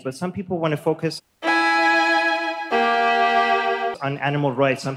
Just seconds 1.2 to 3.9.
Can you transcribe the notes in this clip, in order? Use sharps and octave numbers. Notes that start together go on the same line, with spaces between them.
E4 G#5
A#3 G4